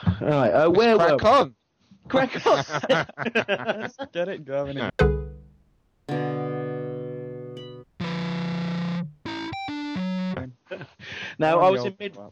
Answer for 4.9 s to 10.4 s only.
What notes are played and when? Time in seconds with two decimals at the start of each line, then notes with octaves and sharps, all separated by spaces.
4.99 C2 D3 G#4 B4
6.09 B2 D3
7.57 B5
8.01 F3 B4
9.26 E4 A#5
9.53 G5
9.69 D4
9.96 F#3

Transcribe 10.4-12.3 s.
again. now I was in mid, club.